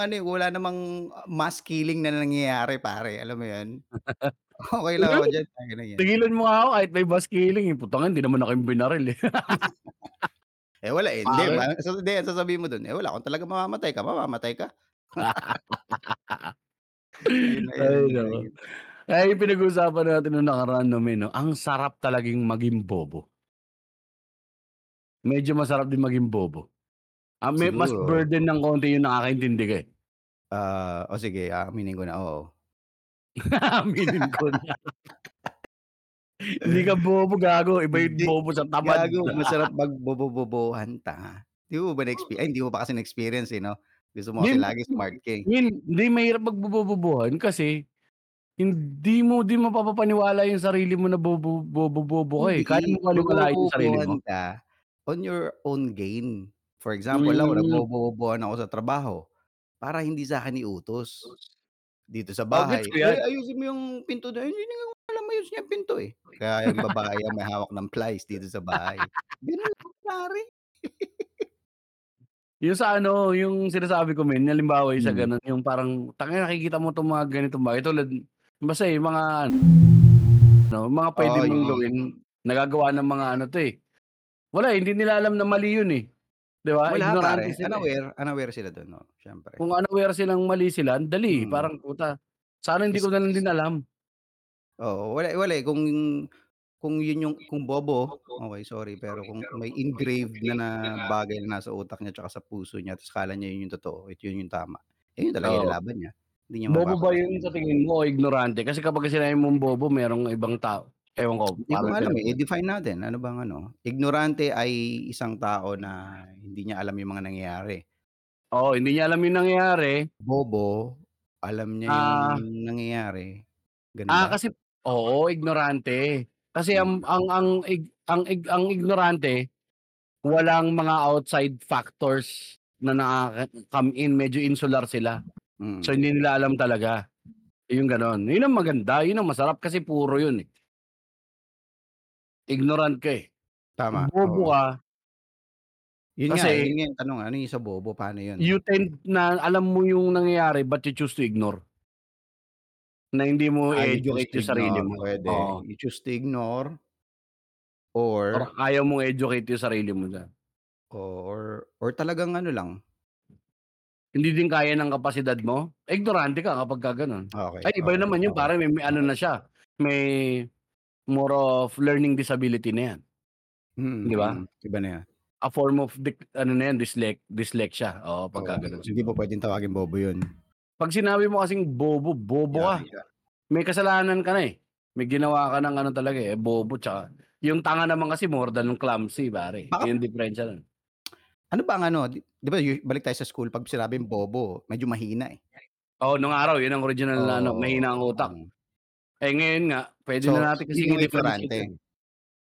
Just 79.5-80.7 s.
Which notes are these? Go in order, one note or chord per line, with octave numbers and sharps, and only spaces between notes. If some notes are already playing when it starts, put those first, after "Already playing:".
Already playing: C4
E3
A#2
A#2
A#2
A#2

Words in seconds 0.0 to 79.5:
ano eh, wala namang mass killing na nangyayari pare. Alam mo yan? Okay lang ako dyan. Tayo na yan. Tigilan mo nga ako kahit may bus killing. Eh. Putang hindi naman ako yung binaril eh. Eh wala eh. Hindi, hindi, sasabihin mo dun, eh wala, kung talaga mamamatay ka, mamamatay ka. Ay. Kaya yung pinag-uusapan natin nung nakaraan namin, no? ang sarap talagang maging bobo. Medyo masarap din maging bobo. Ah, may, mas Siguro. burden ng konti yung nakakaintindi ka eh. Ah, o sige, aminin ko na, oo. Aminin ko na. Hindi ka bobo, gago. Iba yung Hindi. bobo sa tamad. Gago, masarap magbobobobohan, tanga. Di mo ba na-experience? Ay, hindi mo pa kasi na-experience eh, no? Gusto mo kasi lagi smart ka eh. Hindi, mahirap magbobobobohan kasi hindi mo di mo papapaniwala yung sarili mo na bobo ka eh. Kaya mo paniwala yung sarili mo. ka on your own gain. For example, Mm. nagbobobobohan ako sa trabaho para hindi sa akin iutos. Dito sa Oh, bahay. yan. "Ay, ayusin mo yung pinto na. Hindi nga alam mo niya yung pinto eh. Kaya yung babae may hawak ng plies dito sa bahay. Ganun lang, pare. Yung sa ano, yung sinasabi ko men, halimbawa yung sa Hmm. ganun, yung parang tangina nakikita mo tong mga ganitong bagay tulad basta eh, mga